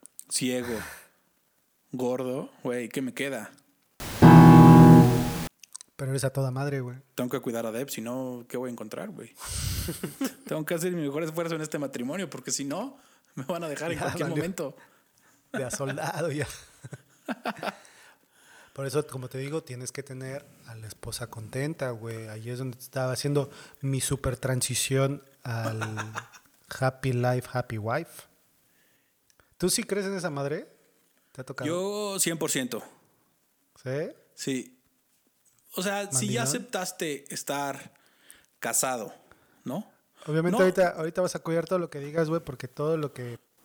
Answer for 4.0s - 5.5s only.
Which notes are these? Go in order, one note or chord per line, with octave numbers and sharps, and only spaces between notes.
B2 D#3 E3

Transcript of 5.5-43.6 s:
Pero eres a toda madre, güey. Tengo que cuidar a Deb, si no, ¿qué voy a encontrar, güey? Tengo que hacer mi mejor esfuerzo en este matrimonio, porque si no, me van a dejar en cualquier valió. momento. De a soldado ya. Por eso, como te digo, tienes que tener a la esposa contenta, güey. Ahí es donde estaba haciendo mi super transición al happy life, happy wife. ¿Tú sí crees en esa madre? ¿Te ha tocado? Yo 100%. ¿Sí? Sí. O sea, si ya aceptaste estar casado, ¿no? Obviamente No. ahorita, ahorita vas a cuidar todo lo que digas, güey, porque todo lo que